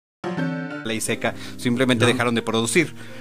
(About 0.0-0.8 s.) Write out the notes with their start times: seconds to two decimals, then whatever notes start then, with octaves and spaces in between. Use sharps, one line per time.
0.24 F3 F#3 F4 D5 C6
0.37 D3 E3 C4 A4 C#5 G6
0.70 D3 F6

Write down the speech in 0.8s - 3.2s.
ley seca, simplemente dejaron de producir.